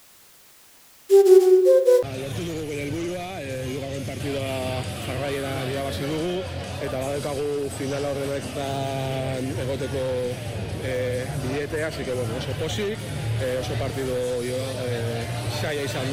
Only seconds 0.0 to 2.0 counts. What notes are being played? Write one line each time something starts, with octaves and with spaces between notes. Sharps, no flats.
G4
F#4
F#4
C5
B4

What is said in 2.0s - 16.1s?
lortu dugu gure helburua, e, partidua jarraiera irabazi dugu eta badaukagu final laurdenetan egoteko e, bidete, así que bueno, oso posik, e, oso partidu jo, e, saia izan